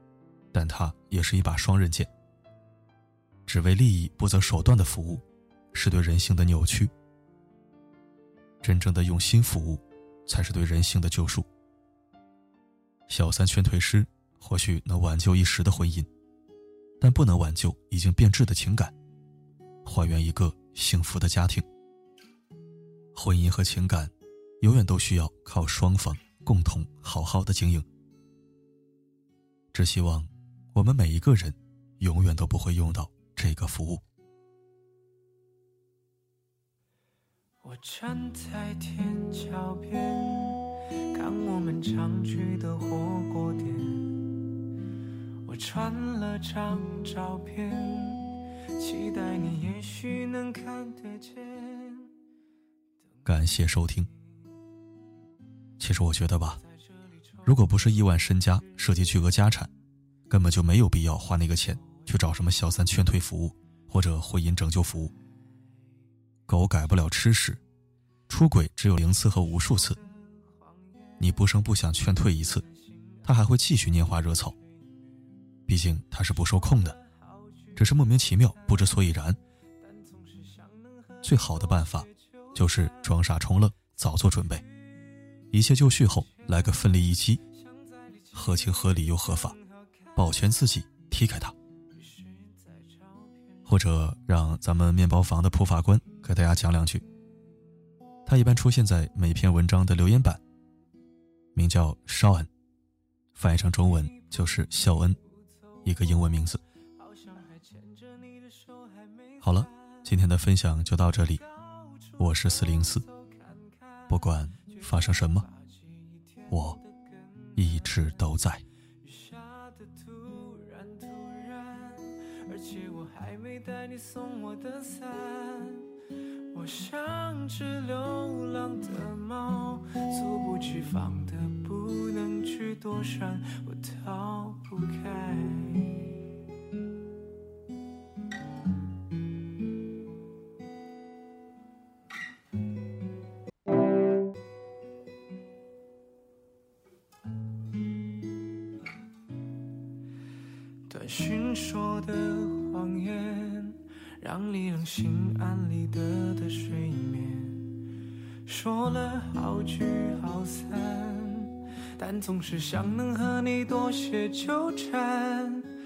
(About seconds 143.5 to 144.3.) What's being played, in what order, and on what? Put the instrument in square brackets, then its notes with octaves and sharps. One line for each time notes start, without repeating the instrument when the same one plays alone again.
[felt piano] C3 E3 [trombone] G3